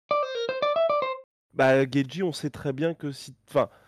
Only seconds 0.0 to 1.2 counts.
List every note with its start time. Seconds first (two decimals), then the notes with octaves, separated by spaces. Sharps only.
0.11 D5
0.23 C5
0.35 A#4
0.49 C5
0.62 D5
0.76 E5
0.90 D5
1.02 C5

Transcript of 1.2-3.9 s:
bah, Geji, on sait très bien que si, enfin,